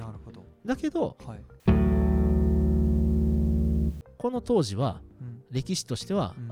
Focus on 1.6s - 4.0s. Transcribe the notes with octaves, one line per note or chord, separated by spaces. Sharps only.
A1 D2 A2 F#3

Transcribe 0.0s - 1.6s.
なるほど。だけど、はい。